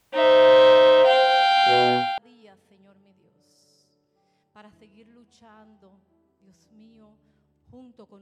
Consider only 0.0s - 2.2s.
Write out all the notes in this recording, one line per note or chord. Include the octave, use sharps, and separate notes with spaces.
D#4 C5 E5
F5 G5
B2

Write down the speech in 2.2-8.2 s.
día, Señor mi Dios. Para seguir luchando, Dios mío, junto con